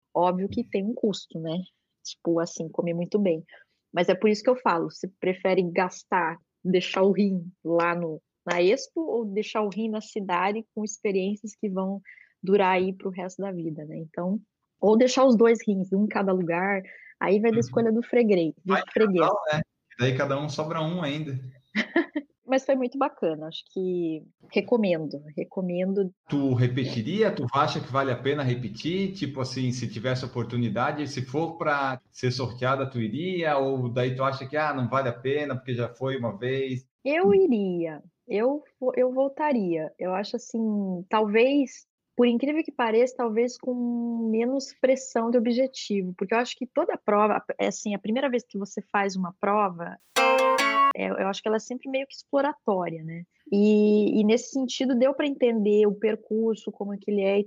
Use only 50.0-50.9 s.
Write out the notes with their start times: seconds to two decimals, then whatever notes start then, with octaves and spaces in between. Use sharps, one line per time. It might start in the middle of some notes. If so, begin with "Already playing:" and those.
50.16 A#3 C4 C5
50.39 A#3
50.58 A3 C#4 C#5